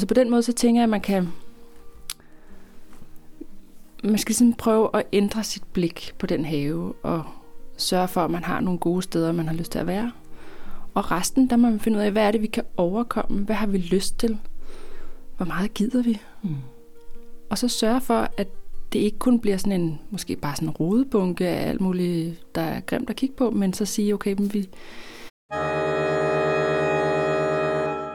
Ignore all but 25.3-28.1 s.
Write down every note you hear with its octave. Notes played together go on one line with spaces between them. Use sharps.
D#2 D3 D#5 G#5